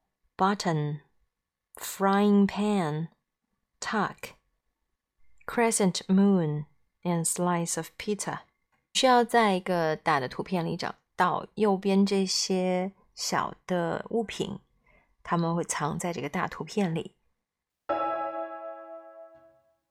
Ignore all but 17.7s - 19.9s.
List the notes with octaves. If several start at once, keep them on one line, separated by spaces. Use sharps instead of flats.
E4 C#5 G#5 E6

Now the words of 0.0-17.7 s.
button, frying pan, tuck, crescent moon and slice of pizza。需要在一个大的图片里找到右边这些小的物品，它们会藏在这个大图片里。